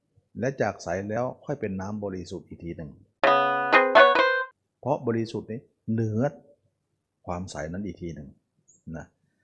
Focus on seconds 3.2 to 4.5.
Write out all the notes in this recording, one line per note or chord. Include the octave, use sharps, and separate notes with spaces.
C#3 B3
C4 G#4 B4
A3 B3 B4 C#5
B4 C5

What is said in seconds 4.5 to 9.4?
เพราะบริสุทธิ์นี้เหนือความใสนั้นอีกทีหนึ่งนะ